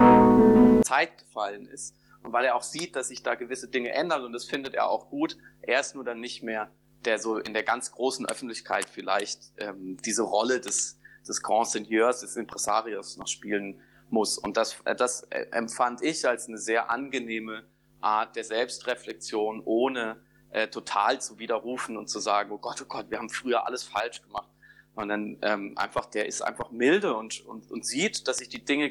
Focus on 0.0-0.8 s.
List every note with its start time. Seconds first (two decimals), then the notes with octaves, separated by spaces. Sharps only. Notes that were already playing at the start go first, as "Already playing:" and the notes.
Already playing: B2 G#3 B3 D#4 F#4 A4
0.37 A3
0.56 B3